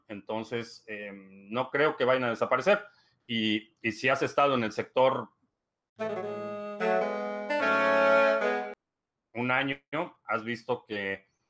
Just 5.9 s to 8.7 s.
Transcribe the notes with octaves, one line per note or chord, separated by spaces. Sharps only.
A2 E3 G#3 A3
F#3
G#3
F#3 A3
G#3 B3
D4
G#2 F#3 A3 C#4
G#3 B3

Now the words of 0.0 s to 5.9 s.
Entonces, eh, no creo que vayan a desaparecer. Y, si has estado en el sector